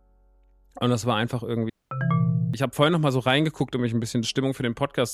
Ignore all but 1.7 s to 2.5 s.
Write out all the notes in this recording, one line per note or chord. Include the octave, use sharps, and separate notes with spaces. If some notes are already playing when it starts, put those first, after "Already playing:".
C3
E3
A#2